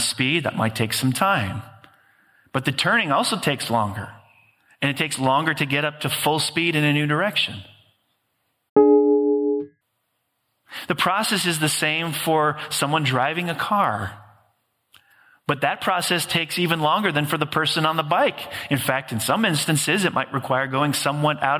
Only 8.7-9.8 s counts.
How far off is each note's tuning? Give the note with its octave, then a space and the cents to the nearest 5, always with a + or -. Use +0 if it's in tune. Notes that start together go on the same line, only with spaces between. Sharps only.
D4 +0 G#4 +20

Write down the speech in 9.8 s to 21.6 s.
The process is the same for someone driving a car. But that process takes even longer than for the person on the bike. In fact, in some instances, it might require going somewhat out